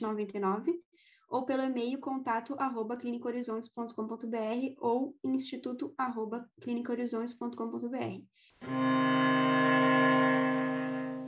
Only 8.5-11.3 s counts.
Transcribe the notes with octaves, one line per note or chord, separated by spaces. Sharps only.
C3 D#3